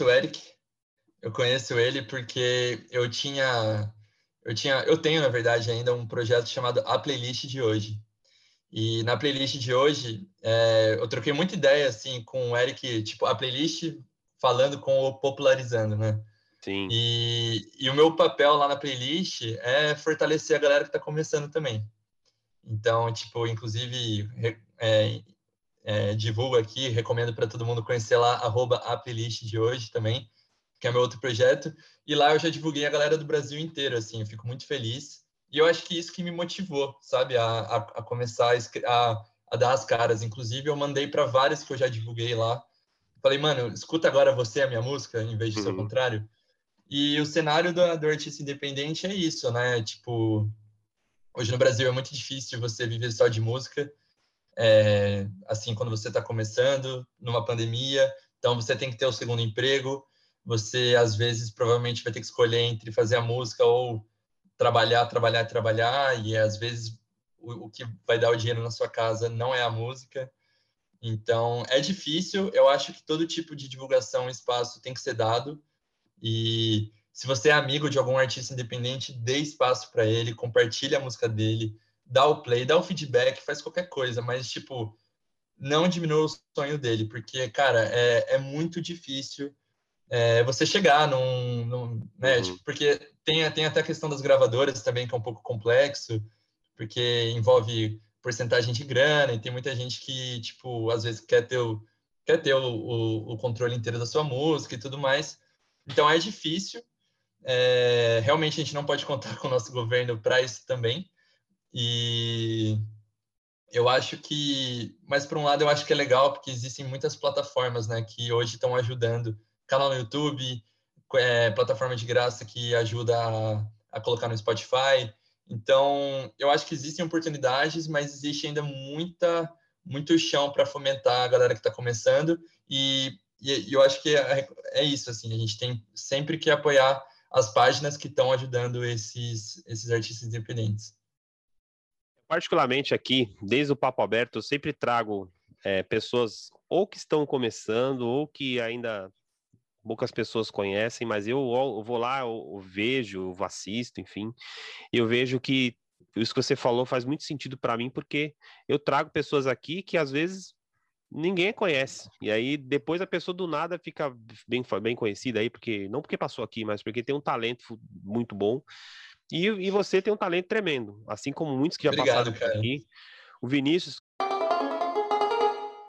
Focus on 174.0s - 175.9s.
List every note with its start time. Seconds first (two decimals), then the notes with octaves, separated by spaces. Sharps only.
174.20 G4
174.31 G4
174.41 E4
174.51 F4
174.60 C#4
174.71 E4
174.81 F4
174.95 G#4
175.11 G#4
175.21 G#4
175.31 A#4
175.41 G#4